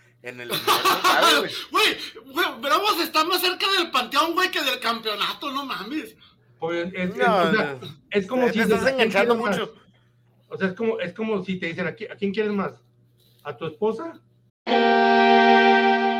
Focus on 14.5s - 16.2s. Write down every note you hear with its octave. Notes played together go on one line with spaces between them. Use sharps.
A#3 G4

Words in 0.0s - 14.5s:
En el. Güey, güey, Bravos está más cerca del panteón, güey, que del campeonato, no mames. Pues es, es, como si. Te estás enganchando mucho. O sea, es como, es como si te dicen, ¿a quién quieres más? ¿A tu esposa?